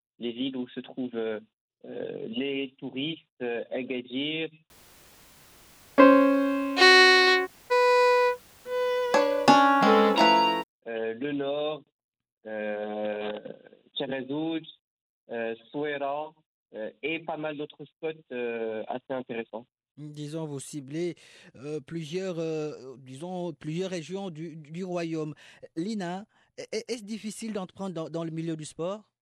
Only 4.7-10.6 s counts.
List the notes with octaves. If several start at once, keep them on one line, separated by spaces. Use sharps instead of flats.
C#4 C5
F#4
B4
B4
D4 C#5
C#4 D4
G#3 C4 A4 B4
F3 A3 E4 B4 A#5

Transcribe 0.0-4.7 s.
les villes où se trouvent les touristes, Agadir,